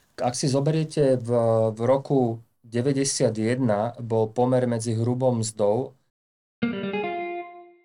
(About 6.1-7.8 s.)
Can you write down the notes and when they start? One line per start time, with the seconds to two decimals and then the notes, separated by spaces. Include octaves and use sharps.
6.63 A#3
6.73 G3
6.83 G3
6.93 G#4
7.04 F4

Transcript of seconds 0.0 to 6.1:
Ak si zoberiete v, v roku 91 bol pomer medzi hrubou mzdou